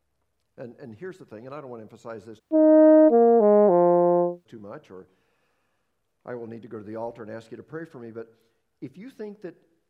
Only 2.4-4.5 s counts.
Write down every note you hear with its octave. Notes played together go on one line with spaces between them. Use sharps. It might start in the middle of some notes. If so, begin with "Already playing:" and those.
D#4
A#3
G#3
F3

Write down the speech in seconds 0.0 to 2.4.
And, and here's the thing, and I don't want to emphasize this